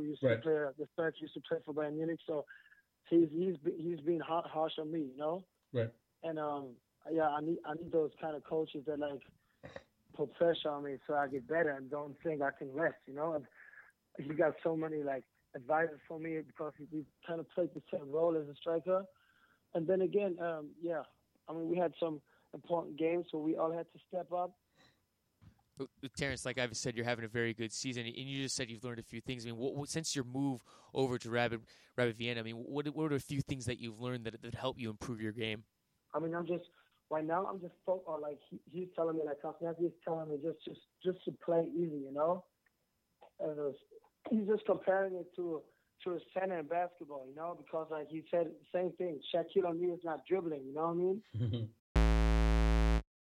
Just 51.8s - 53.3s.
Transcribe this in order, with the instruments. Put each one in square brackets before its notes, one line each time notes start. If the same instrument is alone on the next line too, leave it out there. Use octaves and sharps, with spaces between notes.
[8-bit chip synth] A1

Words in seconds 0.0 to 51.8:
used right. to play, the third used to play for Bayern Munich. So he's he's he's being harsh on me, you know. Right. And um, yeah, I need I need those kind of coaches that like put pressure on me so I get better and don't think I can rest, you know. And he got so many like advisors for me because we kind of played the same role as a striker. And then again, um, yeah, I mean, we had some important games, so we all had to step up. Terrence, like I've said, you're having a very good season, and you just said you've learned a few things. I mean, what, what, since your move over to Rapid, Rapid Vienna, I mean, what, what are a few things that you've learned that that help you improve your game? I mean, I'm just right now. I'm just focused. On like he, he's telling me, like he's telling me just just just to play easy, you know. And was, he's just comparing it to to a center in basketball, you know, because like he said the same thing. Shaquille O'Neal is not dribbling, you know what I mean?